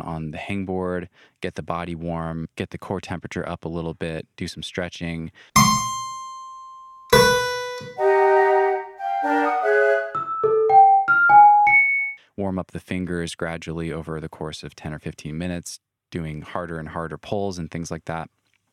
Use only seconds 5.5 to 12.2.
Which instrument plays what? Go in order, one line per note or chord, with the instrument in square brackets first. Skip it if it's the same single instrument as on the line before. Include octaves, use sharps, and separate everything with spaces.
[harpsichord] C6
B4
[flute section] G4 D#5 F#5 A#5
F5 G5
D4 A#4 G5
F#5 D#6
G#4 C#5 E5 F#6
[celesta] E6
A4
G5
F6
G#5
C#7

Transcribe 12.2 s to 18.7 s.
warm up the fingers gradually over the course of 10 or 15 minutes, doing harder and harder pulls and things like that